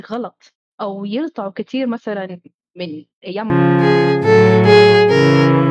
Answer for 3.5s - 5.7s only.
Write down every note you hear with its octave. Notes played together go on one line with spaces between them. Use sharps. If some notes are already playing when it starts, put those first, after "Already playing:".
Already playing: C#3 F3
G#4
A2 F#3 A4
G#4
C#3 E3 A#4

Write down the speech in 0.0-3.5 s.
غلط. أو يلطعوا كثير مثلا من أيام